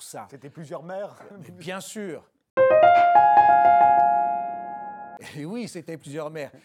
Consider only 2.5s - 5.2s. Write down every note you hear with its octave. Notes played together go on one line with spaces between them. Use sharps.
C5
D#5
F5
G#5
G#5
F5
F5
G#5
F5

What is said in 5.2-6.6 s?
Et oui, c'était plusieurs maires.